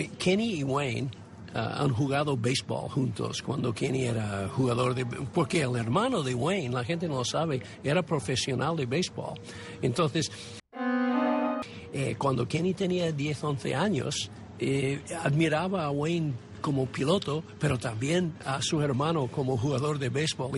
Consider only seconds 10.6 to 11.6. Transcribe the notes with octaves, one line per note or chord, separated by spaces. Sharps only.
B3 C4
C#4 D4 D#5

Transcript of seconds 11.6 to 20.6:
eh, cuando Kenny tenía 10, 11 años, eh, admiraba a Wayne como piloto, pero también a su hermano como jugador de béisbol.